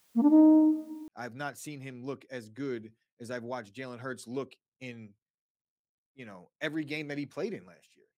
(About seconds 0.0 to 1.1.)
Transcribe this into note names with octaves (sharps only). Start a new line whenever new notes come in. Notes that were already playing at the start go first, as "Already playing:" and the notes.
A#3
D4
D#4